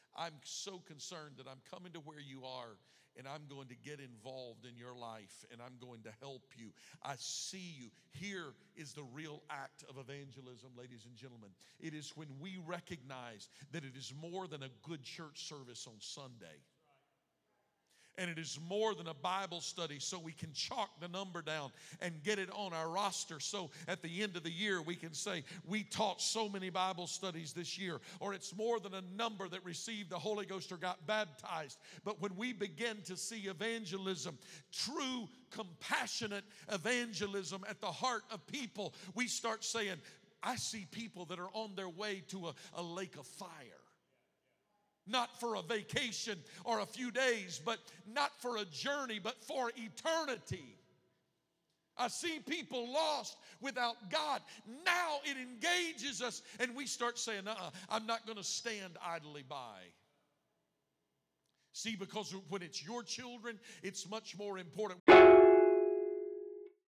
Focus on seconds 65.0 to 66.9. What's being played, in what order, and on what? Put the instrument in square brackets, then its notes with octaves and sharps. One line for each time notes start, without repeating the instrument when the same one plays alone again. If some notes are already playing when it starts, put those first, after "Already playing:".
[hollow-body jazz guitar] F4 F#4 G#4 C#5 E5 F#5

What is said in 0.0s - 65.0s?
I'm so concerned that I'm coming to where you are and I'm going to get involved in your life and I'm going to help you. I see you. Here is the real act of evangelism, ladies and gentlemen. It is when we recognize that it is more than a good church service on Sunday and it is more than a Bible study, so we can chalk the number down and get it on our roster. So at the end of the year, we can say, We taught so many Bible studies this year, or it's more than a number that received the Holy Ghost or got baptized. But when we begin to see evangelism, true, compassionate evangelism at the heart of people, we start saying, I see people that are on their way to a, a lake of fire. Not for a vacation or a few days, but not for a journey, but for eternity. I see people lost without God. Now it engages us, and we start saying, uh I'm not going to stand idly by. See, because when it's your children, it's much more important.